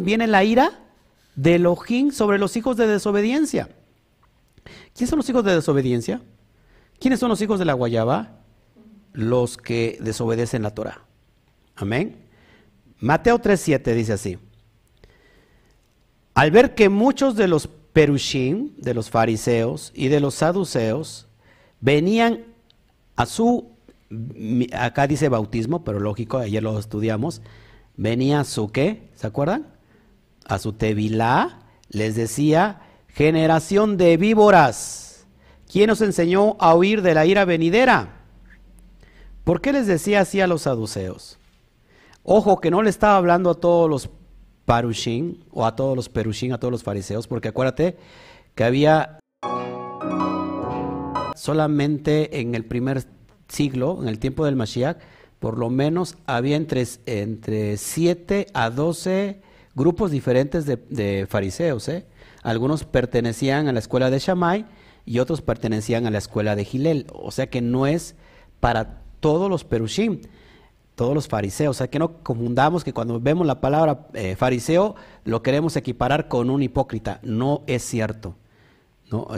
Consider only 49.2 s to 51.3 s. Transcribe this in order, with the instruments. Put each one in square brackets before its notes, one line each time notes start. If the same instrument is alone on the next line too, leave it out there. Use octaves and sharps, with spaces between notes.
[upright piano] B2 F#3 B3 F#4 [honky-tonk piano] G#5 C#6
[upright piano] F#2 D#3 F#3 D#4 F#4 [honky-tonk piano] D#6
[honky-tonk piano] C#6
B5 D#6
[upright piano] D#2 C#3 F#3 B3 F#4
[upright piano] C#3 [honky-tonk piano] B5 D#6